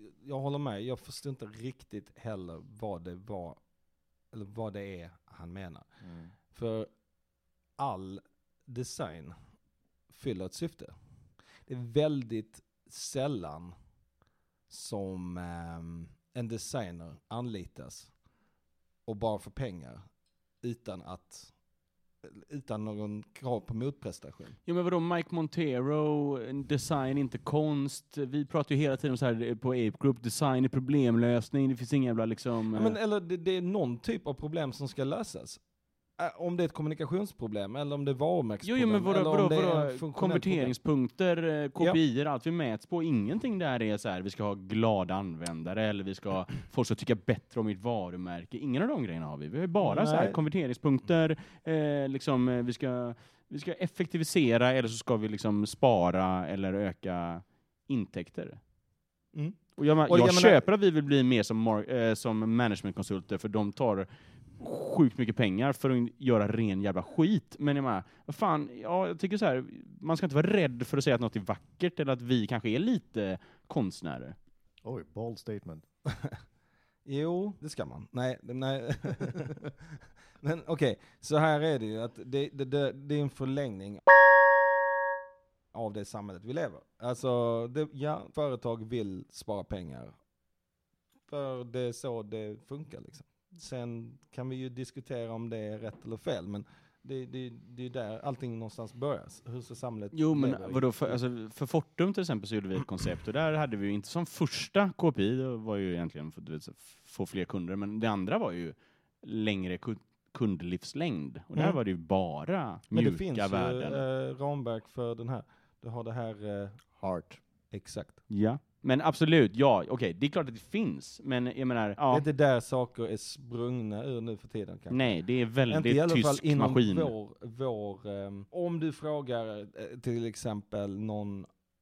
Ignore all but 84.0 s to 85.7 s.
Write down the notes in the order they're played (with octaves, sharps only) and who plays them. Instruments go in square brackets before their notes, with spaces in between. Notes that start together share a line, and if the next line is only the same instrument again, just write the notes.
[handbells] C#5 A#5 C#6 G#6 A#6